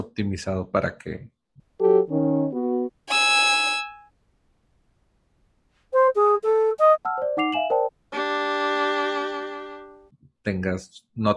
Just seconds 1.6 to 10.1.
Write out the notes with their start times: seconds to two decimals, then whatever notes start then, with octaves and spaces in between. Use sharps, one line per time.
1.80 F#3 G4 A4
2.09 D#3 C#4
2.52 B3 F#4
3.09 G#5 E6
5.93 C5
6.15 G#4
6.43 A4
6.78 D#5
7.05 F#5 A5 E6 F6
7.18 C5 D5
7.37 D#4 F#5 D6 C7 F7
7.53 E5 F5 G#5 E7 F#7
7.70 A#4 C5 D5 G5 A5
8.13 D4 G4